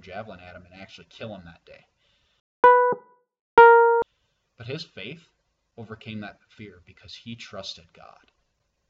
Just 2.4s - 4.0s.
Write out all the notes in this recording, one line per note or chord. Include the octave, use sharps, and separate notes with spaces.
B4
A#4